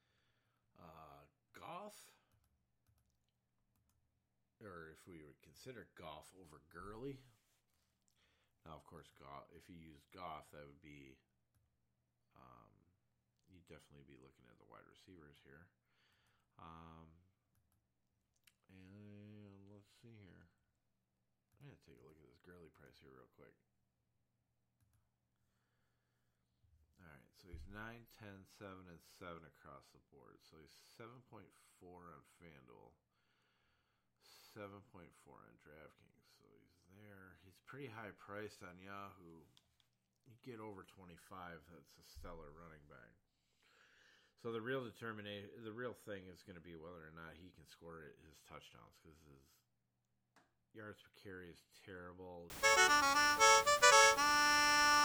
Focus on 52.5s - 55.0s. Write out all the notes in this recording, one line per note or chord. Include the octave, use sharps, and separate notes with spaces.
A4 C#5
F#4 A4
D4
C#4
D4
A4 C#5
D5
B4 D5
A4 C#5
D4